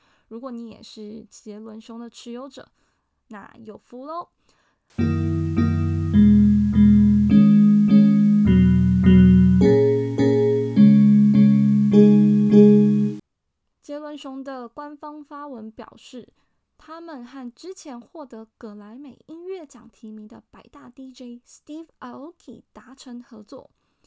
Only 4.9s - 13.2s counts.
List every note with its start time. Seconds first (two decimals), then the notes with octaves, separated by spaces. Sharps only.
4.98 F#2 D#3 A#3 E4
5.57 F#2 D#3 A#3 E4
6.14 E2 B2 G#3
6.72 E2 B2 G#3
7.30 D#3 G#3 C#4
7.88 D#3 G#3 C#4
8.45 E2 B2 F#3
9.03 E2 B2 F#3
9.61 A#2 A#3 C#4 G#4
10.18 A#2 A#3 C#4 G#4
10.76 C#3 G#3 C#4
11.34 C#3 G#3 C#4
11.91 C#3 G#3 D#4 G#4
12.50 C#3 G#3 D#4 G#4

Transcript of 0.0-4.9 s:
如果你也是杰伦熊的持有者，那有福喽！